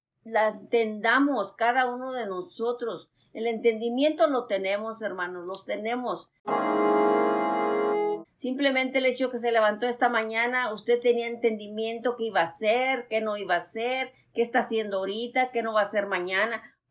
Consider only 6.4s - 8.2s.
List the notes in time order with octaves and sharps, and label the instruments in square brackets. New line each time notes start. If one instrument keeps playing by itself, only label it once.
[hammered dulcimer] D#3 E3 G#3 [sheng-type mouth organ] A#3 C4 C#4 [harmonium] G#4